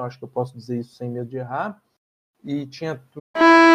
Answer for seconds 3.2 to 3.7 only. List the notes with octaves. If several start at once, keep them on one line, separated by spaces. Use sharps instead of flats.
E4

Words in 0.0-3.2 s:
Eu acho que eu posso dizer isso sem medo de errar. E tinha,